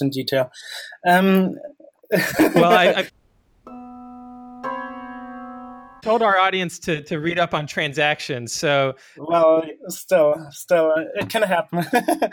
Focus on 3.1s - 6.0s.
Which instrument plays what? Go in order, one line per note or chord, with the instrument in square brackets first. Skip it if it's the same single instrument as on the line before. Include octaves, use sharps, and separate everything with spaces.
[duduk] B3 [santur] E6
[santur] C4 C#5 B5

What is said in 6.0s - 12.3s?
told our audience to to read up on transactions. So, well, still, still, it can happen.